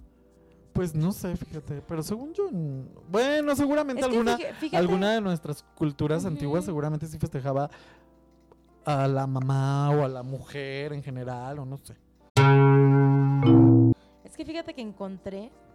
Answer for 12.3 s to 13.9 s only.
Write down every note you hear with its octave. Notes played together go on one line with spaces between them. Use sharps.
C#3
A#2 C4 E4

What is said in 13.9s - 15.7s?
Es que fíjate que encontré,